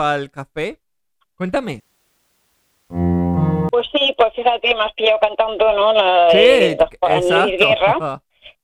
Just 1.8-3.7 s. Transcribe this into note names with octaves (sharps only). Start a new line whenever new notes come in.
F2
D#3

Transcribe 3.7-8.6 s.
Pues sí, pues fíjate, me has pillado cantando, ¿no? La Sí, de Guerra.